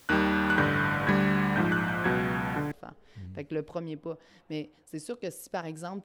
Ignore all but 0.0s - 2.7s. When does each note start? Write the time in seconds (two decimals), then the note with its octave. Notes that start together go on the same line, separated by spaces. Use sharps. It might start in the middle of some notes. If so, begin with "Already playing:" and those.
0.09 D#2 D#3 G3 F#6
0.50 F#6
0.58 A1 G2 D3 G6
1.07 D2 D3 G3 G#6
1.55 A#1 G#2 F3 G6
1.72 F#6
1.88 G6
2.04 C#2 B2 F#3 G#6
2.56 D3